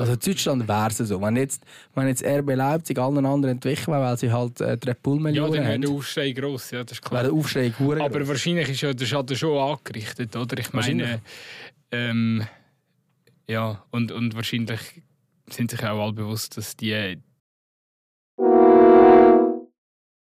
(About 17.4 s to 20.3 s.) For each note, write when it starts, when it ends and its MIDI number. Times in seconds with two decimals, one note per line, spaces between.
18.41 19.60 58
18.41 19.60 59
18.41 19.60 64
18.41 19.60 66